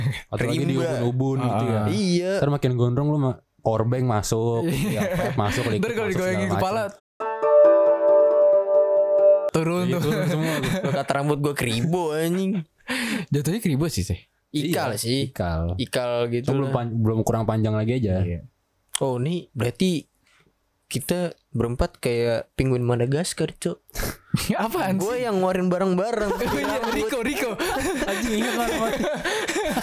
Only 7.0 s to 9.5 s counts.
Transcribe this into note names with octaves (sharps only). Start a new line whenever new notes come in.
A3 E5 A5
A3 A4 D5
E4 G4 B4
G3 A4
A3 G4
A4
A3 G4 B4 D5
G4
G3 G4
G3 A4
G3
G3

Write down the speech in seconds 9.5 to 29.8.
turun Iya, tuh. turun semua kata rambut gue keribo anjing. Jatuhnya keribu sih sih. Ikal Iya, sih. Ikal. Ikal gitu. Belum, pan- belum kurang panjang lagi aja. Iya. Oh nih berarti kita berempat kayak penguin Madagaskar, Cok. Apaan sih? Gue yang ngeluarin barang-barang. Oh iya, Riko, Riko. Anjing ingat lah namanya.